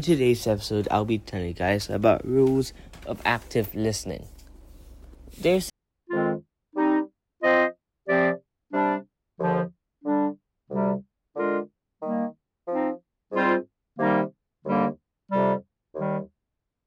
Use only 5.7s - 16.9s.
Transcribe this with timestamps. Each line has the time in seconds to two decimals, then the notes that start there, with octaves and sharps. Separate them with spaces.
6.10 F2 D#3 G#3 C4 F4
6.75 G3 C4 D#4
7.41 F3 C4 F4 C5 D#5
8.07 C3 F3 C4 G4 D5
8.72 C3 G3 D4
9.38 D#2 D3 F3
10.04 D3 G3 D4
10.70 D2 C3 G3
11.35 D3 G#3 D4 F4 A#4
12.01 D#3 G3 A#3
12.67 F3 C4 D#4
13.32 G#2 G3 C4 F4 C5
13.98 C3 D#3 G3 A#3 D#4
14.63 D#2 D3 G3 A#3 D4
15.30 F2 C3 G3
15.95 D#2 D#3 G3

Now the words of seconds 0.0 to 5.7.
today's episode, I'll be telling you guys about rules of active listening. There's